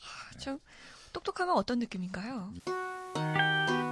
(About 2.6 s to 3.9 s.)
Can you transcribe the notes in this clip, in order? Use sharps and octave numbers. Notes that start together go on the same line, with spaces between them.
F#4
D#3 F#5
G4 G5
B3 F#4